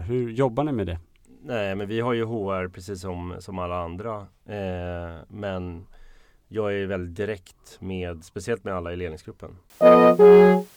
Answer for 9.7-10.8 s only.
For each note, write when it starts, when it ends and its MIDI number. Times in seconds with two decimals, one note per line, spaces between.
9.81 10.09 53
9.81 10.09 59
9.81 10.09 69
9.81 10.09 75
10.19 10.55 54
10.19 10.55 68